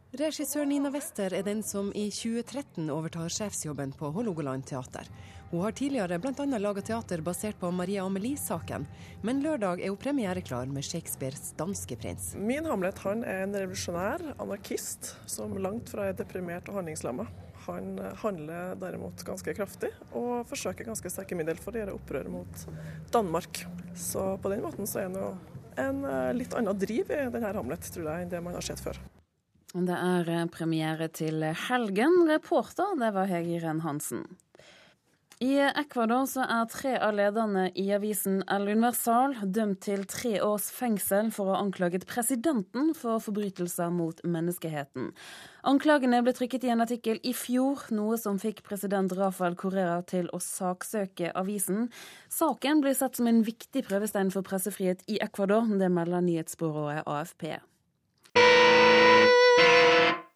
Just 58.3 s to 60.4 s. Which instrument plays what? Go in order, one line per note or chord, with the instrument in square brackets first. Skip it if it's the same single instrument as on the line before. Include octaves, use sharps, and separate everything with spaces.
[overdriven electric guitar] A2 A#4 [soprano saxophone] B4
[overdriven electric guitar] E3 F4